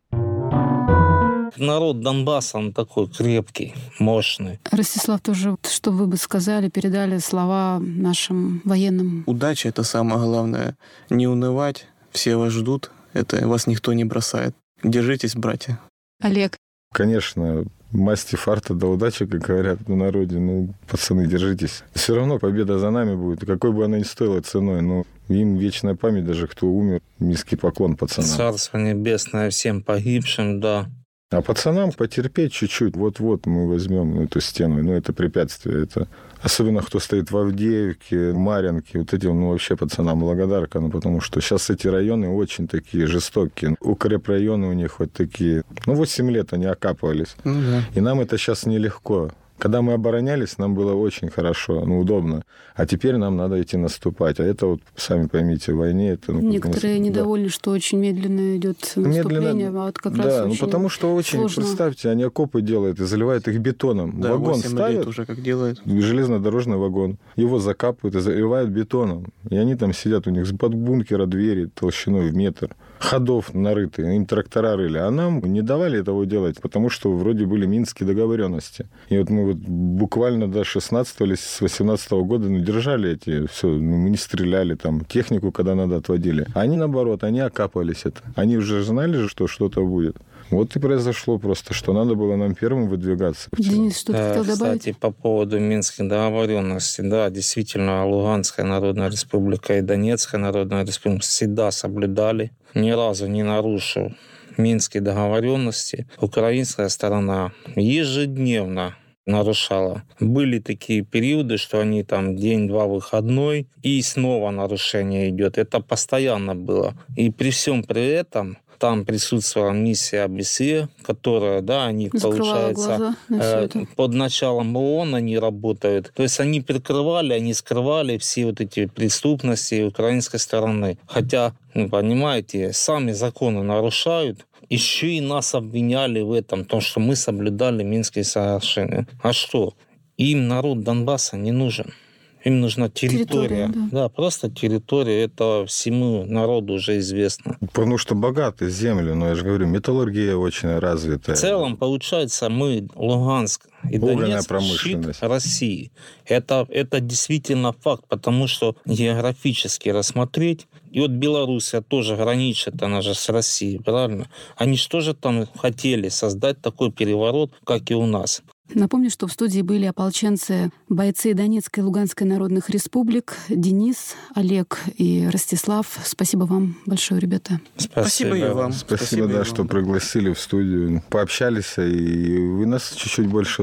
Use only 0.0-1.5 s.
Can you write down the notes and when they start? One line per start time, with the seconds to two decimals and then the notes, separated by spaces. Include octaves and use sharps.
0.13 G2 A#2
0.37 C3
0.51 A#2 C#3 B3 D4
0.88 F2 D#3 E3 B4
1.21 A#3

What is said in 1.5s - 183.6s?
народ Донбасса, он такой крепкий, мощный. Ростислав, тоже, что вы бы сказали, передали слова нашим военным? Удача– это самое главное. Не унывать, все вас ждут, это вас никто не бросает. Держитесь, братья. Олег. Конечно, масти фарта до удачи, как говорят на народе. Ну, пацаны, держитесь. Все равно победа за нами будет. Какой бы она ни стоила ценой, но им вечная память, даже кто умер. Низкий поклон пацанам. Царство небесное всем погибшим, да. А пацанам потерпеть чуть-чуть. Вот-вот мы возьмем эту стену. Ну, это препятствие. Это особенно кто стоит в Авдеевке, Маринке. Вот этим, ну, вообще пацанам благодарка. Ну, потому что сейчас эти районы очень такие жестокие. Укрепрайоны у них вот такие. Ну, 8 лет они окапывались. Ну, да. И нам это сейчас нелегко. Когда мы оборонялись, нам было очень хорошо, ну, удобно. А теперь нам надо идти наступать. А это вот, сами поймите, в войне это... Ну, Некоторые нас... недовольны, да. что очень медленно идет наступление, медленно... а вот как да, раз ну, потому что очень, сложно. представьте, они окопы делают и заливают их бетоном. Да, вагон ставят, лет уже как делают. Железнодорожный вагон. Его закапывают и заливают бетоном. И они там сидят, у них под бункера двери толщиной в метр ходов нарыты, им трактора рыли, а нам не давали этого делать, потому что вроде были минские договоренности. И вот мы вот буквально до 16 или с 18 года ну, держали эти, все, ну, мы не стреляли там, технику, когда надо, отводили. Они, наоборот, они окапывались это. Они уже знали, что что-то будет. Вот и произошло просто, что надо было нам первым выдвигаться. Денис, что ты да, хотел добавить? Кстати, по поводу Минских договоренностей, да, действительно, Луганская Народная Республика и Донецкая Народная Республика всегда соблюдали, ни разу не нарушив Минские договоренности. Украинская сторона ежедневно нарушала. Были такие периоды, что они там день-два выходной, и снова нарушение идет. Это постоянно было. И при всем при этом там присутствовала миссия ОБСЕ, которая, да, они, Закрывала получается, э, под началом ООН они работают. То есть они прикрывали, они скрывали все вот эти преступности украинской стороны. Хотя, ну, понимаете, сами законы нарушают, еще и нас обвиняли в этом, том, что мы соблюдали Минские соглашения. А что? Им народ Донбасса не нужен. Им нужна территория. территория да. да, просто территория. Это всему народу уже известно. Потому что богатые земли, но я же говорю, металлургия очень развитая. В целом, получается, мы, Луганск и Донецк, промышленность. России. Это, это действительно факт, потому что географически рассмотреть, и вот Белоруссия тоже граничит, она же с Россией, правильно? Они что же там хотели создать такой переворот, как и у нас? Напомню, что в студии были ополченцы, бойцы Донецкой и Луганской народных республик, Денис, Олег и Ростислав. Спасибо вам большое, ребята. Спасибо, Спасибо и вам. Спасибо, Спасибо да, вам. что пригласили в студию, пообщались, и вы нас чуть-чуть больше